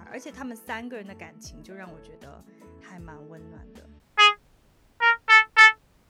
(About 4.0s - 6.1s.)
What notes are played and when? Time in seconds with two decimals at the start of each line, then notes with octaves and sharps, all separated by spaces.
4.18 G#4
5.01 A#4
5.29 A4
5.57 A4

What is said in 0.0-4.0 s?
而且他们三个人的感情，就让我觉得还蛮温暖的。